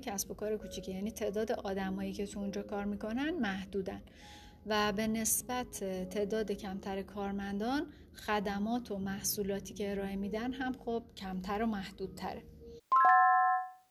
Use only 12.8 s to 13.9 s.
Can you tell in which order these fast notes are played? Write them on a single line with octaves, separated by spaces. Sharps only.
C6 E6 G#6 F#5 A6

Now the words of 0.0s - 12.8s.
کسب و کار کوچیکه یعنی تعداد آدمایی که تو اونجا کار می‌کنن محدودن. و به نسبت تعداد کمتر کارمندان خدمات و محصولاتی که ارائه میدن هم خب کمتر و محدودتره.